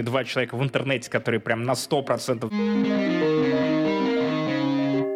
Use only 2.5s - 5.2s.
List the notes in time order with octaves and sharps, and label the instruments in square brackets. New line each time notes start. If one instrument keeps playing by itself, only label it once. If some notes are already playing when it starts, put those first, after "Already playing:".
Already playing: [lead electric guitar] G#3
[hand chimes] A#4
C4
[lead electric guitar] G#3
[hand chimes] D#5
[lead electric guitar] G3
[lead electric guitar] F3 [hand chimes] D#4
[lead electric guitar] D#3 [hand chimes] A#4
[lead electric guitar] C#3 [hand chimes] C4
[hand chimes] D#5
[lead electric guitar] D#3
[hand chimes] D#4
[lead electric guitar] G3 [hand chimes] A#4
[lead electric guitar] A#3 [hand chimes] C4
[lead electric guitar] C#3 [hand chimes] D#5
[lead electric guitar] D#3 [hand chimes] D#4
[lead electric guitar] C#3 [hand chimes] C5
[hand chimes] C#4
D#5
G4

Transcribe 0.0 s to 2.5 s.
два человека в интернете, которые прям на 100%